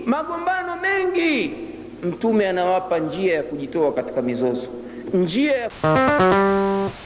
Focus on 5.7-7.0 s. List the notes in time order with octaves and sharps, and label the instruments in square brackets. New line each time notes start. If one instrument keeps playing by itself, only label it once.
[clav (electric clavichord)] D#3
C4
D4
F#3
G3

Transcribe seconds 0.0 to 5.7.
magombano mengi. Mtume anawapa njia ya kujitoa katika mizozo njia ya